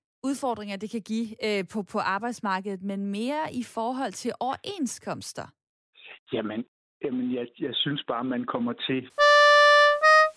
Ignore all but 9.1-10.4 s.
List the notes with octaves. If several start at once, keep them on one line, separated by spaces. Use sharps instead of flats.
D5
D#5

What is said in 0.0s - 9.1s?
udfordringer, det kan give øh, på, på arbejdsmarkedet, men mere i forhold til overenskomster. Jamen, Jamen, jeg, jeg synes bare, man kommer til...